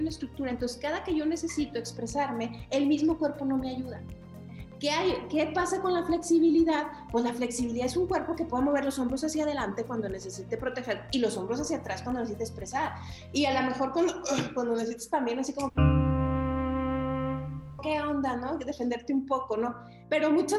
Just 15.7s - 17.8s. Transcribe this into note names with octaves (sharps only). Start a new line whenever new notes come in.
D#2 D3 C4